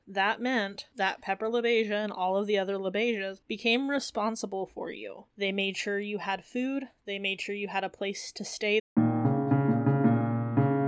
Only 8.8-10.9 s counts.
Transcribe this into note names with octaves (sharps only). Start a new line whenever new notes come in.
A#2 D#3
C#3
C#3
A#2
C#3
A#2
C#3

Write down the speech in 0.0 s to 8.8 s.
That meant that Pepper LaBeija and all of the other LaBeijas became responsible for you. They made sure you had food, they made sure you had a place to stay